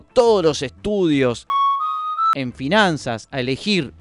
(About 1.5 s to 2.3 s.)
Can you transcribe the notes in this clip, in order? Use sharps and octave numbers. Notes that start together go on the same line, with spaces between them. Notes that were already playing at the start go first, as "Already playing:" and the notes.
Already playing: C#6
D#6
E6